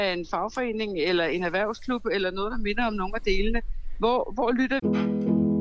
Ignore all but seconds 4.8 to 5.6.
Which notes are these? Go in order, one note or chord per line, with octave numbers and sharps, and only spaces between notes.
E3 G#3 B3
E3 G#3 B3